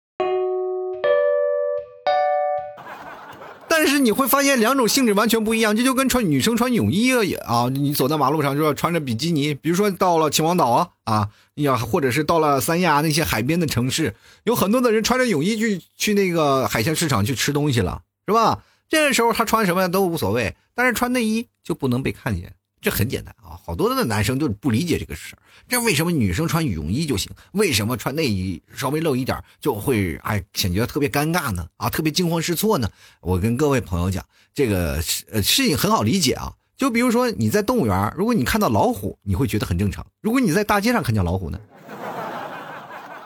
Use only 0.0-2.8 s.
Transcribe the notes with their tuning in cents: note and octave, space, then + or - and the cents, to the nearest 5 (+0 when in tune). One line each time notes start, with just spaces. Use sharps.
F#4 +0 D#5 +0
B4 +0 D5 -15
D5 +0 F#5 +0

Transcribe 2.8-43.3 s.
但是你会发现两种性质完全不一样，这就跟穿女生穿泳衣啊，你走在马路上就要穿着比基尼，比如说到了秦皇岛啊啊，要或者是到了三亚那些海边的城市，有很多的人穿着泳衣去去那个海鲜市场去吃东西了，是吧？这个时候他穿什么都无所谓，但是穿内衣就不能被看见。这很简单啊，好多的男生就不理解这个事儿。这为什么女生穿羽绒衣就行？为什么穿内衣稍微露一点就会哎显得特别尴尬呢？啊，特别惊慌失措呢？我跟各位朋友讲，这个事呃事情很好理解啊。就比如说你在动物园，如果你看到老虎，你会觉得很正常；如果你在大街上看见老虎呢？